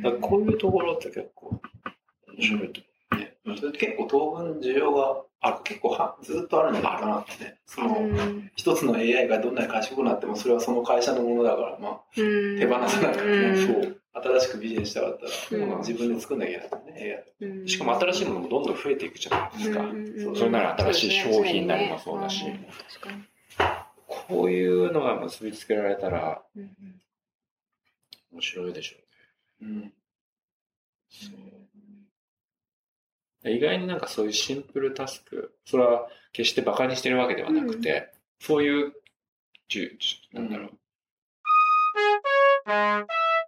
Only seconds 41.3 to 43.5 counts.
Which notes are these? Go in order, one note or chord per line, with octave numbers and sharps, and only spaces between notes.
D#6
G#4
C#5
G#3
E5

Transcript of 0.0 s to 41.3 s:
よ。だからこういうところって結構面白いとね、それ結構当分需要がある、結構はずっとあるんじゃないかなってね。その、うん一つの AI がどんなに賢くなっても、それはその会社のものだから、まあ、手手放さないからね。うんそう。新しくビジネスしたかったら、自分で作んなきゃいけないね、うんしかも新しいものもどんどん増えていくじゃないですか。うんそれなら新しい商品なりもそうだしこういうのが結びつけられたら、うん面白いでしょうね。うん。意外になんかそういうシンプルタスク、それは決して馬鹿にしてるわけではなくて、そういう、なんだろう、